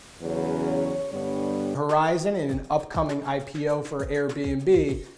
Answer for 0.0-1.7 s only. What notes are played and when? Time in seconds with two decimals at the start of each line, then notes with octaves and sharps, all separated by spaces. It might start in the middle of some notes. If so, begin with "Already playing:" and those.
0.22 E2 C#3 F#3 C#4 B4
0.67 C#5
1.12 G2 D3 G3 B3 C#5